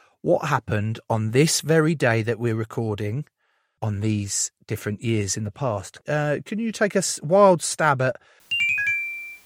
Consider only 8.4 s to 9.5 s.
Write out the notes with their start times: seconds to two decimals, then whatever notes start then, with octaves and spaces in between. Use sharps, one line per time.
8.51 F7
8.60 D7
8.69 D#7
8.78 G#6
8.87 D7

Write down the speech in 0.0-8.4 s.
what happened on this very day that we're recording on these different years in the past. Uh, can you take a wild stab at